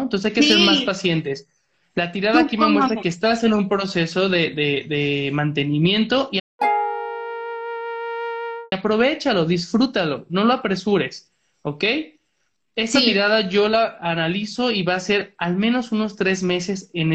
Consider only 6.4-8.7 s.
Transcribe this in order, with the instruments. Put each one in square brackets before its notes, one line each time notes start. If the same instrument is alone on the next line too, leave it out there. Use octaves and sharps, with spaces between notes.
[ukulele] G#4 F5 G#5 [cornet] A#4